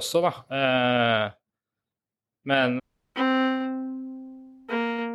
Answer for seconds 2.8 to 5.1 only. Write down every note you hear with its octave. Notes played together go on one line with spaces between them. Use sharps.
C4
A#3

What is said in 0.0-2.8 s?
også, da. Eh, men